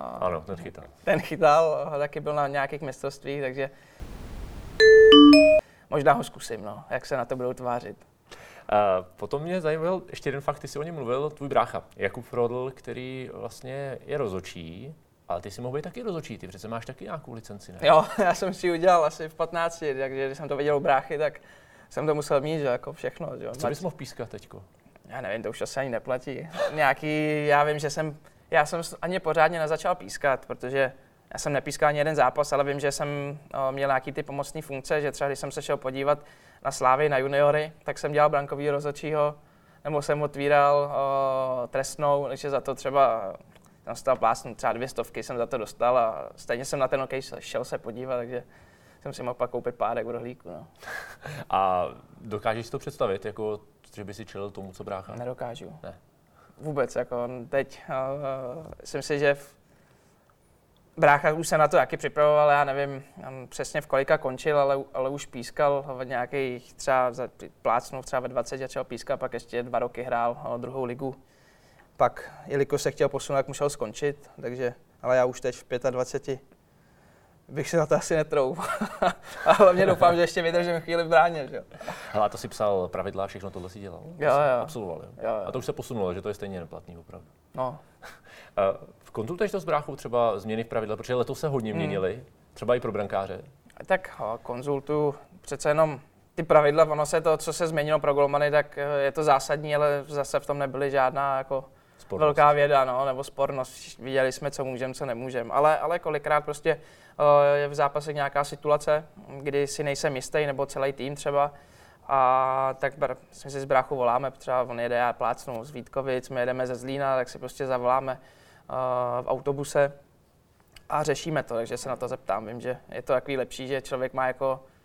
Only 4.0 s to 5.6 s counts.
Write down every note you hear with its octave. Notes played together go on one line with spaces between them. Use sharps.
A4
D4
D#5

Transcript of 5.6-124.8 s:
možná ho zkusím, no, jak se na to budou tvářit. Uh, potom mě zajímal ještě jeden fakt, ty jsi o něm mluvil, tvůj brácha, Jakub Frodl, který vlastně je rozočí, ale ty si mohl být taky rozočí, ty přece máš taky nějakou licenci, ne? Jo, já jsem si ji udělal asi v 15, takže když jsem to viděl u bráchy, tak jsem to musel mít, že jako všechno. Že? Co bys mohl pískat teďko? Já nevím, to už asi ani neplatí. Nějaký, já vím, že jsem, já jsem ani pořádně nezačal pískat, protože já jsem nepískal ani jeden zápas, ale vím, že jsem o, měl nějaký ty pomocné funkce, že třeba když jsem se šel podívat na Slávy, na juniory, tak jsem dělal brankový rozočího, nebo jsem otvíral o, trestnou, takže za to třeba tam se tam plásnu, třeba dvě stovky jsem za to dostal a stejně jsem na ten hokej šel se podívat, takže jsem si mohl pak koupit párek v rohlíku. No. A dokážeš si to představit, jako, že by si čelil tomu, co brácha? Nedokážu. Ne. Vůbec, jako teď uh, jsem si, že v, brácha už se na to taky připravoval, já nevím přesně v kolika končil, ale, ale už pískal v nějakých třeba, plácnul třeba ve 20 začal pískat, pak ještě dva roky hrál o, druhou ligu. Pak, jelikož se chtěl posunout, tak musel skončit, takže, ale já už teď v 25 bych se na to asi netrou. a hlavně doufám, že ještě vydržím chvíli v bráně. Že? Hele, a to si psal pravidla, všechno tohle si dělal? Jo, jo. Absolvoval, jo? jo, jo. A to už se posunulo, že to je stejně neplatný opravdu. No. v konzultuješ to s bráchou třeba změny v pravidla, protože letos se hodně hmm. měnily, třeba i pro brankáře? Tak konzultu přece jenom ty pravidla, ono se to, co se změnilo pro golmany, tak eh, je to zásadní, ale zase v tom nebyly žádná jako spornost. velká věda, no, nebo spornost. Viděli jsme, co můžeme, co nemůžeme. Ale, ale kolikrát prostě uh, je v zápase nějaká situace, kdy si nejsem jistý, nebo celý tým třeba, a tak br- my si z bráchu voláme, třeba on jede, já plácnu z Vítkovic, my jedeme ze Zlína, tak si prostě zavoláme uh, v autobuse a řešíme to, takže se na to zeptám. Vím, že je to takový lepší, že člověk má jako